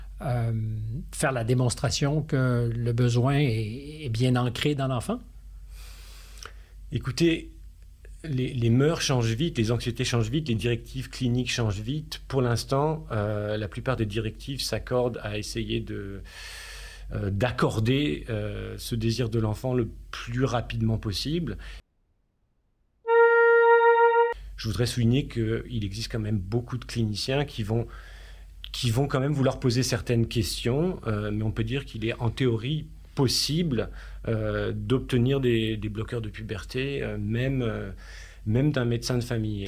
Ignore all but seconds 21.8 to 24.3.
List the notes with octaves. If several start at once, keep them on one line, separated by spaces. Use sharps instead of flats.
A#4